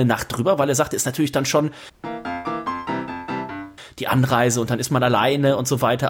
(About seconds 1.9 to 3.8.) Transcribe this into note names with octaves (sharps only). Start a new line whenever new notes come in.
E3 A#3
F2 F5
E3 A#3 D6
F2 C6
C3 E3 G3 A#5
F2 A5
C3 E3 G3 A5
G2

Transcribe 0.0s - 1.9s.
Nacht drüber, weil er sagt, ist natürlich dann schon